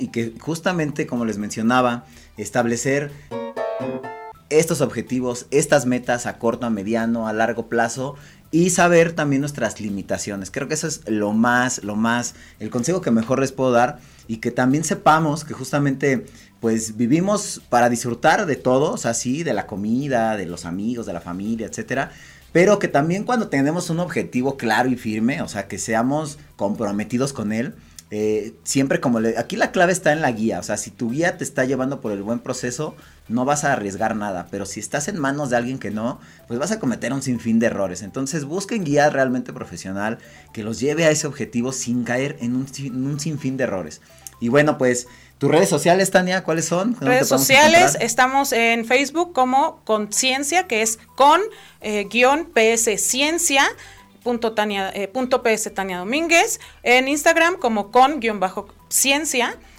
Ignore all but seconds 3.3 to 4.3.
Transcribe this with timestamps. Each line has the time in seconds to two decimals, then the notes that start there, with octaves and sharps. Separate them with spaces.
3.31 A#3 A#4 C#5 A#5
3.56 A4 A#4 C#5 D#5 E5 G5
3.80 E2 C3 A#3 C5 G#5
4.03 A4 F5 A5